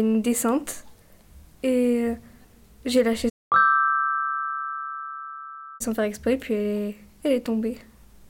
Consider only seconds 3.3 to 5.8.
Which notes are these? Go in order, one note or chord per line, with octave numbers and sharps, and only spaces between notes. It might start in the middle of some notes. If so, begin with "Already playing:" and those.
D6 E6 G6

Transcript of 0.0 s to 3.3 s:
une descente et euh, j'ai lâché